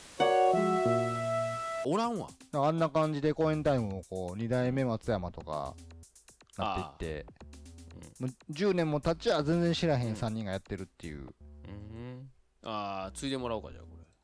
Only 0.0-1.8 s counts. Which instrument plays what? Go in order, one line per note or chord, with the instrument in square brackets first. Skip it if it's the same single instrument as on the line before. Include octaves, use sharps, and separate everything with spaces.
[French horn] F#4 [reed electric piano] A#4 D5 [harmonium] C#5 [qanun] F#5
[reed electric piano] F3 G#3 [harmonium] E5
[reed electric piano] A#2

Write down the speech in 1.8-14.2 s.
おらんわ。あんな感じで公演タイムもこう、二代目松山とか、なっていって、もう10年も経っちゃ全然知らへん3人がやってるっていう。うんああ、ついでもらおうか、じゃあこれ。